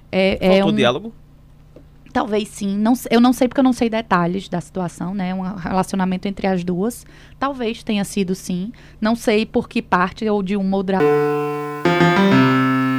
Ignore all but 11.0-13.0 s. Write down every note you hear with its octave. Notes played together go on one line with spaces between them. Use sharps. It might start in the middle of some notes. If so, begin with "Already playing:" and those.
Already playing: D3
F3
F3
G3
C3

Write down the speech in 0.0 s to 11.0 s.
é, é um diálogo. Talvez sim. Não, eu não sei porque eu não sei detalhes da situação, né? Um relacionamento entre as duas. Talvez tenha sido sim. Não sei por que parte, ou de uma ou